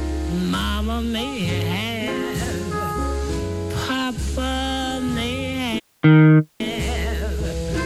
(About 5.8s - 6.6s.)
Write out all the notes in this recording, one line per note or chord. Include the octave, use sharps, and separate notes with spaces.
D#3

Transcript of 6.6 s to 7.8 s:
have,